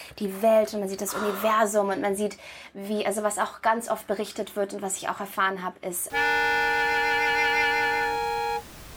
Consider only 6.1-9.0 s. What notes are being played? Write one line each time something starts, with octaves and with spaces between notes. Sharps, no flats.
D4 A#4 G#5